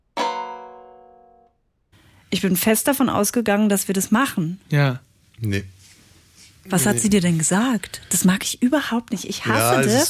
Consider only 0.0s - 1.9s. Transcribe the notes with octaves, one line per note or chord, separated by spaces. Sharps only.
F#3 A#3 D#4 B4 C5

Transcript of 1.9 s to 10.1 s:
ich bin fest davon ausgegangen, dass wir das machen. Ja. nee. Was hat sie dir denn gesagt? Das mag ich überhaupt nicht. Ich hasse ja, es das.